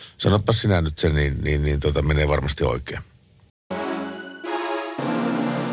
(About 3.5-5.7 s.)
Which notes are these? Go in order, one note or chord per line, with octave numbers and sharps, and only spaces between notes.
F#2 F#3 G#3 C#4 E4 F#4
F#6
E4 F4 G#4 C#5 G#5 A#5
C#3 E3 F3 A#3 C4 D4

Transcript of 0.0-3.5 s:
sanoppa sinä nyt sen, niin, niin, niin tota menee varmasti oikein.